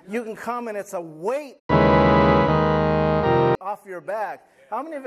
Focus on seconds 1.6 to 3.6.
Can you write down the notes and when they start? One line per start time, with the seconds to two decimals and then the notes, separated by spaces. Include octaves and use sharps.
1.69 D#2 C#3 E3 G#3 B4
2.46 D#2 D#3 G#3
3.23 F2 C3 D#3 G3 A#4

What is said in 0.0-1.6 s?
You can come and it's a weight